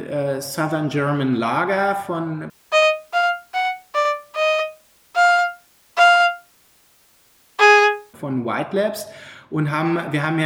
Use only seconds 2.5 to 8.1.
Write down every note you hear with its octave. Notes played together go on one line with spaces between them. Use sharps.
D#5
F5
F#5
D5
D#5
F5
F5
G#4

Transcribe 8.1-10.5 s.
von White Labs und haben, wir haben ja